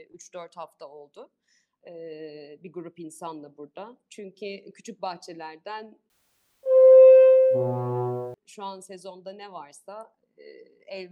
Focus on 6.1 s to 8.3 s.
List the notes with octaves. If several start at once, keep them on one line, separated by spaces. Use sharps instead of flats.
C5
B2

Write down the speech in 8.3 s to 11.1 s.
şu an sezonda ne varsa e, el